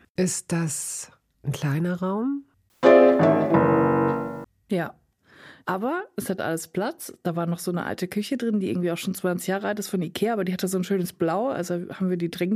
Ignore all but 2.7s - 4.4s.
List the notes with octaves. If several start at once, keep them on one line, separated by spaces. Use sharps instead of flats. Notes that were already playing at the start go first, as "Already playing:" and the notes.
C4 F4 G#4 C5 D5 E5
A1 D#3 E5
F#1 E3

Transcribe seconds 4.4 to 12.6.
Ja. Aber es hat alles Platz. Da war noch so eine alte Küche drin, die irgendwie auch schon 20 Jahre alt ist von Ikea, aber die hatte so ein schönes Blau, also haben wir die drin